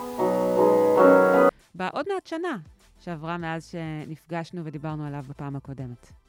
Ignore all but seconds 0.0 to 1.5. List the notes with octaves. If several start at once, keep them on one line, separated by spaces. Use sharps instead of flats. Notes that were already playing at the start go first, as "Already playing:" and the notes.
Already playing: B3 G#4
B2 F#3 D#4
B2 G#3 D#4
D#3 F#3 C#4
B3 G#4 B4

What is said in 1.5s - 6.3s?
בעוד מעט שנה שעברה מאז שנפגשנו ודיברנו עליו בפעם הקודמת.